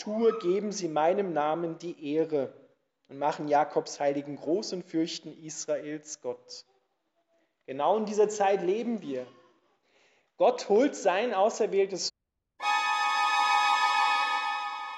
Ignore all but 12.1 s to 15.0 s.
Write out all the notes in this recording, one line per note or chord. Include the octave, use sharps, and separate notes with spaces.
G#5 A5 B5 C#6 D#6 A6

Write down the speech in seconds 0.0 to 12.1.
tue, geben sie meinem Namen die Ehre und machen Jakobs Heiligen groß und fürchten Israels Gott. Genau in dieser Zeit leben wir. Gott holt sein auserwähltes